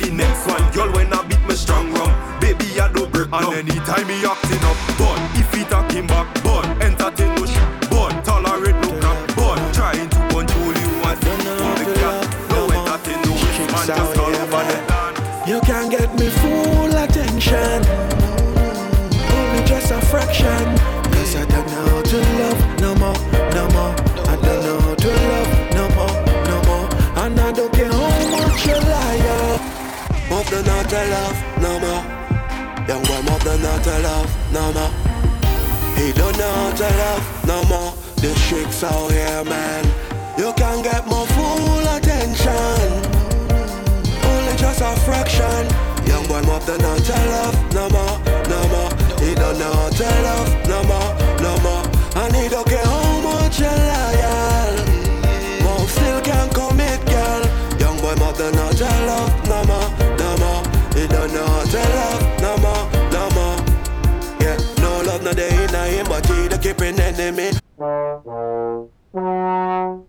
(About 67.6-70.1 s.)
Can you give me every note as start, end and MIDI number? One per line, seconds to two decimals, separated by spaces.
67.80 68.12 50
68.26 68.80 46
69.15 69.95 54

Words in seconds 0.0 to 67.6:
the next one. Girl when I beat me strong rum, baby I don't break down. And anytime he acting up, bun. If he talking back, bun. Love no more. The tricks out here, man. You can get my full attention. Only just a fraction. Young boy, more than not love, no more, no more. He don't know how to love, no more, no more. And he don't care how much you loyal. Mom still can't commit, girl. Young boy, more than not love, no more, no more. He don't know how to love, him, but he the keeping enemy.